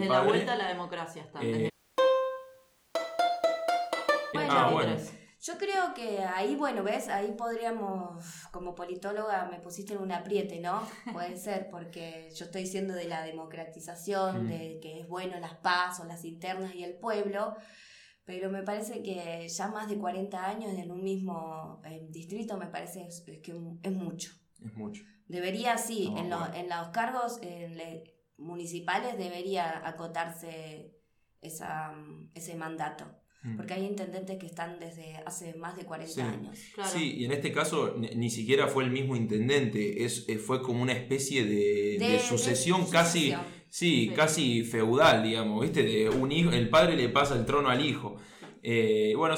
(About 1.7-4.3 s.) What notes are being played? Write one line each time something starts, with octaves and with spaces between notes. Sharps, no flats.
C5
E5
F5
E5
F5
E5
D5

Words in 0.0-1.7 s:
el la padre. vuelta a la democracia está. Eh, desde